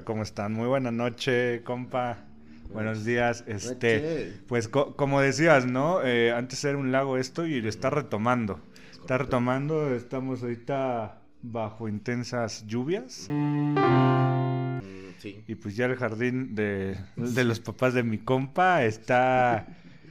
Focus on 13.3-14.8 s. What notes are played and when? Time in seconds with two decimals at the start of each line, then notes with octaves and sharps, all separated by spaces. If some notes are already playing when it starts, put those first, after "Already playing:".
Already playing: D3
13.76 G4
13.83 C3 F4